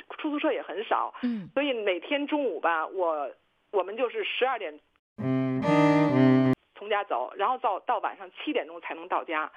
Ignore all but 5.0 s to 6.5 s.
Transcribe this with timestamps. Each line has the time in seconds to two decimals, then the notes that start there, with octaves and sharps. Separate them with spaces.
5.20 C3
5.62 D#3 D4
6.12 C3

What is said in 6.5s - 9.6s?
从家走，然后到到晚上七点钟才能到家。